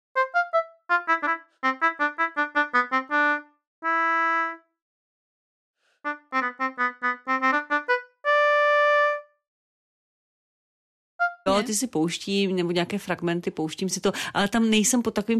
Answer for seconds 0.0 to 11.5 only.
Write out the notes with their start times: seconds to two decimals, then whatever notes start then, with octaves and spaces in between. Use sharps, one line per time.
0.16 C5
0.35 F5
0.53 E5
0.90 F4
1.08 E4
1.23 D4
1.27 E4
1.64 C4
1.82 E4
2.00 D4
2.19 E4
2.37 D4
2.56 D4
2.74 B3
2.92 C4
3.11 D4
3.84 E4
6.05 D4
6.33 C4
6.42 B3
6.60 C4
6.79 B3
7.03 B3
7.28 C4
7.42 C4
7.52 D4
7.71 D4
7.89 B4
8.26 D5
11.20 F5